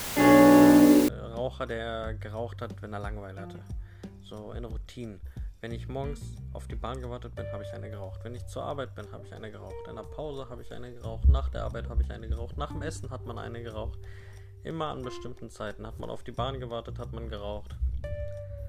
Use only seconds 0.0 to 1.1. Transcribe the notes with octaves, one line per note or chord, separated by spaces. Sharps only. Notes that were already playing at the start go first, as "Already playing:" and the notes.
B1 D4 G#4 C#5